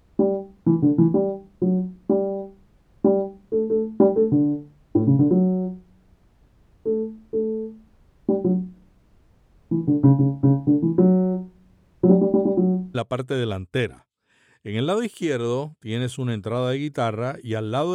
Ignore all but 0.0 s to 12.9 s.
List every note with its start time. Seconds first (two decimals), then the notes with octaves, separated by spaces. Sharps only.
0.19 G3
0.66 E3
0.82 D3
0.98 E3
1.14 G3
1.62 F#3
2.09 G3
3.04 G3
3.52 A3
3.70 A3
4.00 G3
4.16 A3
4.32 D3
4.95 A2
5.07 C#3
5.19 D3
5.31 F#3
6.85 A3
7.33 A3
8.28 G3
8.44 F#3
9.71 E3
9.87 D3
10.03 C#3
10.19 C#3
10.43 C#3
10.67 D3
10.82 E3
10.98 F#3
12.03 F#3
12.09 G3
12.21 G3
12.34 G3
12.45 G3
12.57 F#3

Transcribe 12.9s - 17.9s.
la parte delantera? En el lado izquierdo tienes una entrada de guitarra y al lado